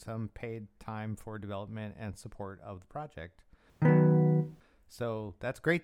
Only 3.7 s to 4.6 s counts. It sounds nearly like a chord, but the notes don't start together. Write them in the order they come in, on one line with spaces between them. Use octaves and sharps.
D#3 B3 F#3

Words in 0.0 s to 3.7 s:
some paid time for development and support of the project.